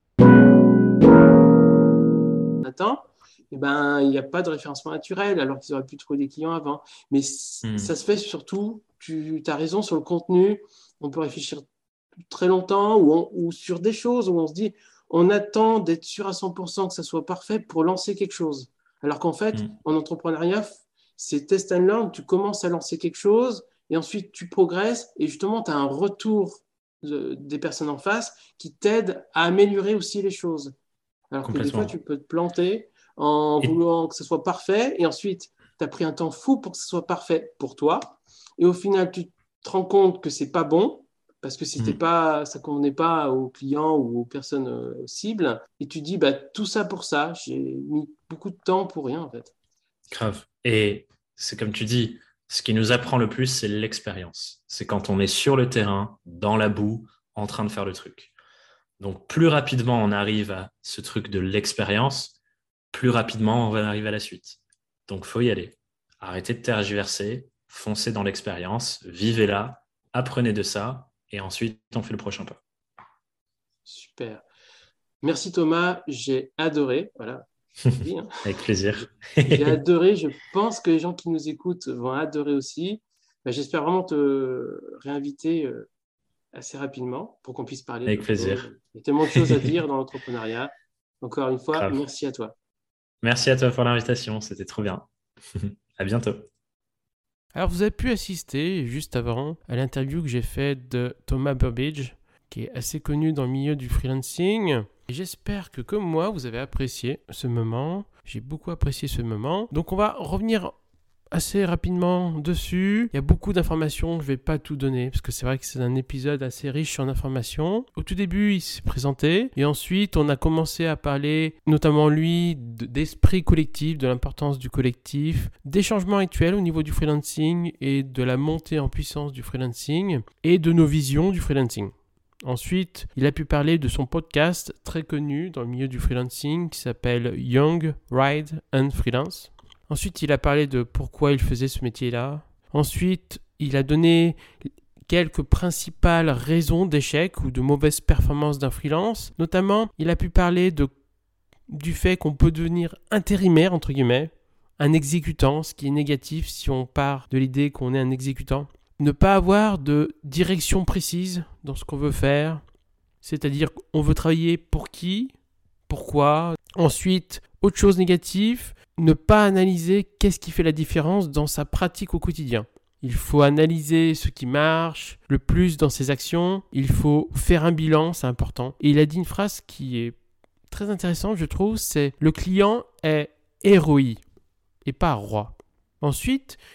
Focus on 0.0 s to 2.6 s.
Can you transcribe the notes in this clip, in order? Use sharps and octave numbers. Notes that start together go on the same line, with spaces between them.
B2 F#3 G#3 C#4 B4
E3 A#3 C#4 G#4 A#4 B4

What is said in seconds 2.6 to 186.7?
attend, eh ben, il n'y a pas de référencement naturel, alors qu'ils auraient pu trouver des clients avant. Mais hmm. ça se fait surtout, tu as raison sur le contenu, on peut réfléchir très longtemps ou, ou, sur des choses où on se dit on attend d'être sûr à 100% que ça soit parfait pour lancer quelque chose. Alors qu'en fait, mm. en entrepreneuriat, c'est test and learn, tu commences à lancer quelque chose et ensuite tu progresses et justement tu as un retour des personnes en face qui t'aident à améliorer aussi les choses. Alors que des fois, tu peux te planter en voulant que ce soit parfait et ensuite tu as pris un temps fou pour que ce soit parfait pour toi et au final, tu te rends compte que c'est pas bon parce que c'était mm. pas, ça convenait pas aux clients ou aux personnes euh, cibles. Et tu dis, bah, tout ça pour ça, j'ai mis beaucoup de temps pour rien en fait. Grave. Et c'est comme tu dis, ce qui nous apprend le plus, c'est l'expérience. C'est quand on est sur le terrain, dans la boue, en train de faire le truc. Donc plus rapidement on arrive à ce truc de l'expérience, plus rapidement on va arriver à la suite. Donc faut y aller. Arrêtez de tergiverser, foncez dans l'expérience, vivez là, apprenez de ça et ensuite on fait le prochain pas. Super. Merci Thomas, j'ai adoré. Voilà. Hein. Avec plaisir. j'ai adoré. Je pense que les gens qui nous écoutent vont adorer aussi. Bah, j'espère vraiment te réinviter euh, assez rapidement pour qu'on puisse parler. Avec plaisir. Il y a tellement de choses à dire dans l'entrepreneuriat. Encore une fois, merci à toi. Merci à toi pour l'invitation. C'était trop bien. à bientôt. Alors vous avez pu assister juste avant à l'interview que j'ai faite de Thomas Burbidge, qui est assez connu dans le milieu du freelancing. J'espère que comme moi, vous avez apprécié ce moment. J'ai beaucoup apprécié ce moment. Donc on va revenir assez rapidement dessus. Il y a beaucoup d'informations, je vais pas tout donner parce que c'est vrai que c'est un épisode assez riche en informations. Au tout début, il s'est présenté et ensuite on a commencé à parler, notamment lui, d'esprit collectif, de l'importance du collectif, des changements actuels au niveau du freelancing et de la montée en puissance du freelancing et de nos visions du freelancing. Ensuite, il a pu parler de son podcast très connu dans le milieu du freelancing qui s'appelle Young, Ride and Freelance. Ensuite, il a parlé de pourquoi il faisait ce métier-là. Ensuite, il a donné quelques principales raisons d'échec ou de mauvaise performance d'un freelance. Notamment, il a pu parler du fait qu'on peut devenir intérimaire, entre guillemets, un exécutant, ce qui est négatif si on part de l'idée qu'on est un exécutant. Ne pas avoir de direction précise dans ce qu'on veut faire, c'est-à-dire qu'on veut travailler pour qui, pourquoi. Ensuite, autre chose négative, ne pas analyser qu'est-ce qui fait la différence dans sa pratique au quotidien. Il faut analyser ce qui marche le plus dans ses actions. Il faut faire un bilan, c'est important. Et il a dit une phrase qui est très intéressante, je trouve, c'est le client est héroï et pas roi. Ensuite,